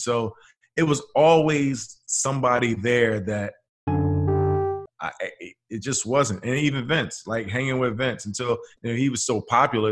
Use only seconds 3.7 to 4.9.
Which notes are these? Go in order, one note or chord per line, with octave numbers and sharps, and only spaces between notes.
F#2 D3 G#5
G4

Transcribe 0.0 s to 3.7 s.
So it was always somebody there that